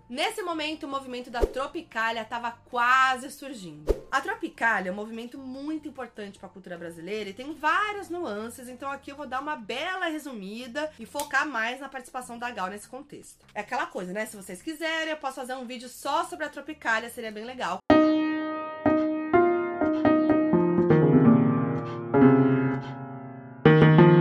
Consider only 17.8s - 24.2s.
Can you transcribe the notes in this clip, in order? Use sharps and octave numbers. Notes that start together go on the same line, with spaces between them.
D#4
D#4
F4
D#4
D#4
D#4
F3
F3
D#3
C#3
C3
A#2
C#3
C3
D#3
D#3
F3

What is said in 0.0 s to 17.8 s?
Nesse momento, o movimento da Tropicália estava quase surgindo. A Tropicália é um movimento muito importante para a cultura brasileira e tem várias nuances, então aqui eu vou dar uma bela resumida e focar mais na participação da Gal nesse contexto. É aquela coisa, né? Se vocês quiserem, eu posso fazer um vídeo só sobre a Tropicália, seria bem legal,